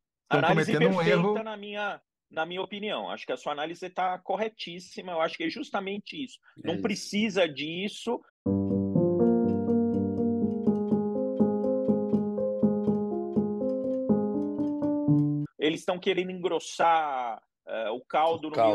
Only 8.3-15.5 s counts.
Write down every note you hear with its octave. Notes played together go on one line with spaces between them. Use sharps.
G2
G2
F3
A#3
G2
A#3
G2
A#3
G#3
G#3
G#3
C4
G#3
C4
G#3
G#3
C5
G#3
G#3
F4
G#3
C4
C4
G#3
D4
D4
D4
D3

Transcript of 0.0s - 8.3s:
análise cometendo um erro na minha na minha opinião. Acho que a sua análise está corretíssima. Eu acho que é justamente isso. É Não isso. precisa disso.